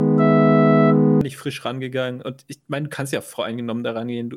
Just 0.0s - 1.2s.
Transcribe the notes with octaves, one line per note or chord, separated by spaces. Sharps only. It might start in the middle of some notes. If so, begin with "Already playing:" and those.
Already playing: D#3 G#3 B3
E5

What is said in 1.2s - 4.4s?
nicht frisch rangegangen. Und ich meine, du kannst ja voreingenommen da rangehen.